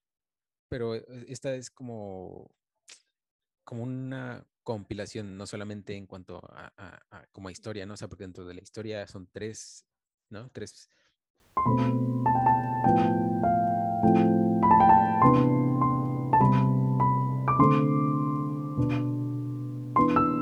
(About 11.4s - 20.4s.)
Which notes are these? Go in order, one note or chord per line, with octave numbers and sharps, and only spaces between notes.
C6
B2 A3 C4 B5
A5
G5
A5
A2 F3 B3 G5
F5
A2 F3 A3 C4 G5
B5
A5
G5
A5
C3 E3 B3 D4 C6
C6
A5
C3 G3 B3 B5
B5
D6
D3 A3 C4 C6
B2 B3 D4
E3 B3 D4 C6
E6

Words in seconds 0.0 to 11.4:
Pero eh, esta es como, como una compilación, no solamente en cuanto a, como historia, ¿no? O sea, porque dentro de la historia son tres, ¿no? Tres,